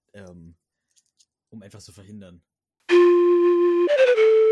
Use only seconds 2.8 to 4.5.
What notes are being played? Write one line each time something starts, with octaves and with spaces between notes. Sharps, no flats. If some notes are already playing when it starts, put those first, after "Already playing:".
F4
D5
C5
B4
A4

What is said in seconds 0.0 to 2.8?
ähm, um etwas zu verhindern.